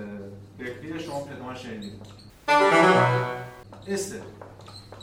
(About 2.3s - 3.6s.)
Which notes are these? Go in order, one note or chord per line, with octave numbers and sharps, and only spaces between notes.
D4
G3
E3
F#3
B2